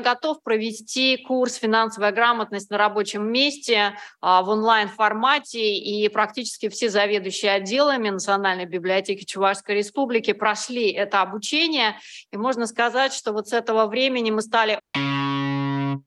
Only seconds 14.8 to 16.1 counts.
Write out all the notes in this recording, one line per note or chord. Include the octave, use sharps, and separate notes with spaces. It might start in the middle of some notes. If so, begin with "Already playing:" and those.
C#3